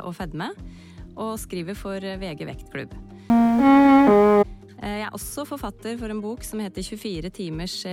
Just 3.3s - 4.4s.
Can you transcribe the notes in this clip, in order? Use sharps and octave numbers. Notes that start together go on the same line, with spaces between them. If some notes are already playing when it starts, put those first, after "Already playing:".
Already playing: A#3
C#4
G#3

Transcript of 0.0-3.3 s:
og fedme, og skriver for VG Vektklubb.